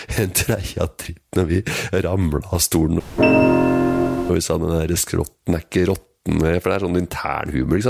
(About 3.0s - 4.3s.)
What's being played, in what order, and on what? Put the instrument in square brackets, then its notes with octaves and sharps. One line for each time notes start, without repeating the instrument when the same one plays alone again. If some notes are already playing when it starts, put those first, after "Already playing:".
[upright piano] F1 D#4 E7 [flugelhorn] F4